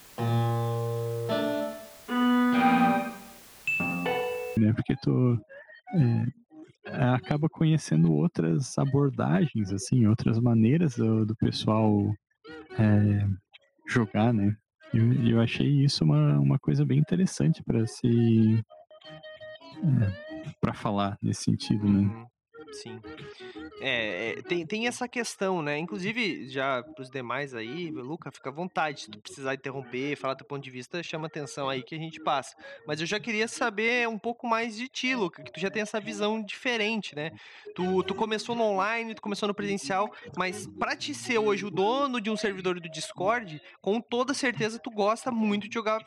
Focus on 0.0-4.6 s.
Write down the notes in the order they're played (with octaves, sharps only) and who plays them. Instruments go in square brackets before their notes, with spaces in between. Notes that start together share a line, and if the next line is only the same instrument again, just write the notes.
[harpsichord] A#2
A3 D4
[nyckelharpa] B3
[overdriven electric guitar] F2 A#3 [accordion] G3 G5 D#6
[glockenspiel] E7
[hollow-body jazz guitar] F2
A4 B4 F#5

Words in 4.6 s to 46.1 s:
né? Porque tu é, acaba conhecendo outras abordagens, assim, outras maneiras do, do pessoal é, jogar, né? E eu, eu, achei isso uma, uma coisa bem interessante para se. É, para falar nesse sentido, né? Sim. É, é, tem, tem essa questão, né? Inclusive, já pros demais aí, Luca, fica à vontade. Se tu precisar interromper, falar teu ponto de vista, chama atenção aí que a gente passa. Mas eu já queria saber um pouco mais de ti, Luca, que tu já tem essa visão diferente, né? Tu, tu começou no online, tu começou no presencial, mas pra te ser hoje o dono de um servidor do Discord, com toda certeza tu gosta muito de jogar